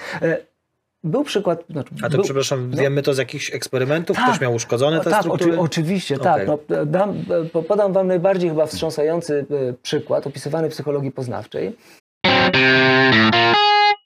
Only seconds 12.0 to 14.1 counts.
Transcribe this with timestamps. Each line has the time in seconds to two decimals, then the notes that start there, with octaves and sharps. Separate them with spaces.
12.25 F#3 C4
12.54 C3
13.12 A2
13.33 A#3 F4
13.54 G#4